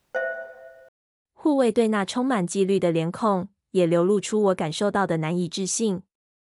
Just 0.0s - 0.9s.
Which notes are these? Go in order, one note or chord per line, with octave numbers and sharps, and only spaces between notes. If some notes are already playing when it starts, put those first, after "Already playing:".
C5 E5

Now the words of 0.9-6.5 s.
护卫队那充满纪律的脸孔也流露出我感受到的难以置信。